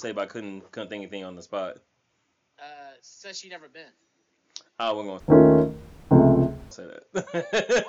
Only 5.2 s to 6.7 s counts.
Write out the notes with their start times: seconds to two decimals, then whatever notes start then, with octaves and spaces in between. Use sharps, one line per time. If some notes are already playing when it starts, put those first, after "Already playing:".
5.28 D#2 D#3 A3 C#4 F4
6.11 C#2 C3 F3 A3